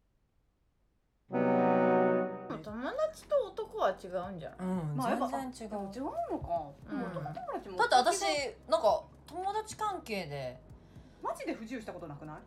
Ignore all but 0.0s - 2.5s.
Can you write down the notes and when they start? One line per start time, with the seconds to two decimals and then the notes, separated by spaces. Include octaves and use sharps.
1.32 C3 F#3 G3 B3 D#4 F#4